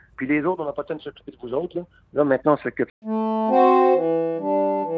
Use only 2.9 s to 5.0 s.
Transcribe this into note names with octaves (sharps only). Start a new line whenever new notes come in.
A3
C4 F#4 C5
E3
G3 D4
E3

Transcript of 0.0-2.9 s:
Puis les autres, on n'a pas le temps de s'occuper de vous autres. Là, là maintenant, on s'occupe.